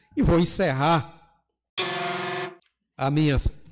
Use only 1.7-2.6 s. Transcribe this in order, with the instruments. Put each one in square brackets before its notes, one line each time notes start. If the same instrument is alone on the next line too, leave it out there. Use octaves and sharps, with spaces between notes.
[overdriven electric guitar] F#3 F4